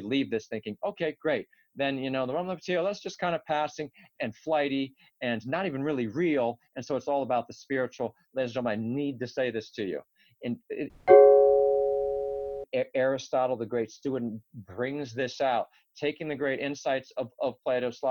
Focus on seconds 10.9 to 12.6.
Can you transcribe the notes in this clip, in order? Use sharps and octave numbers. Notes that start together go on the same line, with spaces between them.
F#4 G#4 C#5 F#5